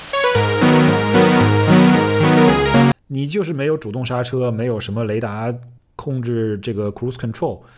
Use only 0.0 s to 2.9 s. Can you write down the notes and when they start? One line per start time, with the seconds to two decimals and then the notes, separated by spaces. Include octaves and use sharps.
0.13 C#5
0.24 B4
0.35 G#2 A#4
0.61 D#3 F#3 B3
0.88 G#2
1.14 D#3 F#3 B3
1.41 G#2
1.68 D#3 F#3 B3
1.94 G#2
2.20 D#3 F#3 B3
2.37 A#4
2.48 C#2 G#4
2.65 A#4
2.74 C#3 F#3 A#3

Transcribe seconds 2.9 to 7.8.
你就是没有主动刹车，没有什么雷达 控制这个 cruise control，